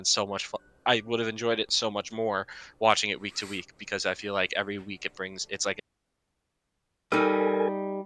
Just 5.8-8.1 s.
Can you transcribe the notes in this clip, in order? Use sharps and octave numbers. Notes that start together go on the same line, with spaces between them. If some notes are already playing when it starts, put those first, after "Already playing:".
G3 D#4 A4 A#4 G#5